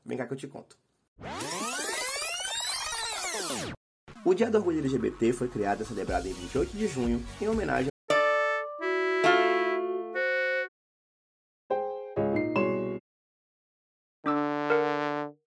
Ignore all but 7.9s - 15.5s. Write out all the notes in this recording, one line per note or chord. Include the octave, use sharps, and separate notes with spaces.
A4 D5
E4 F#4
A3 F4
F#4 C5
G#4 C5 G5
C#2 G#4 C#5 D#5
A#2 D#4 C7
C2 B2 G#4 C#5 C6 E7
D3 D4 D6 E6
A#4 F#5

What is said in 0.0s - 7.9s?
Vem cá que eu te conto. O Dia do Orgulho LGBT foi criado e celebrado em 28 de junho, em homenagem